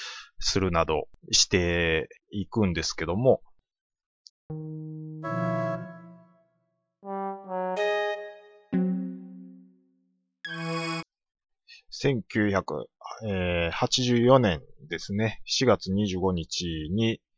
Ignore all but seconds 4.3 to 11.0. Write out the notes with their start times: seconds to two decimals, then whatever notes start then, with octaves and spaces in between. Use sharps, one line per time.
4.50 D#3
5.23 B2 F3 E4 C#5 E5
7.05 G3
7.47 F#3
7.77 G#4 D#5
8.73 F#3 C4
10.45 E3 C#6 G6 G#6 D#7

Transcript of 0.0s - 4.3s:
するなどしていくんですけども、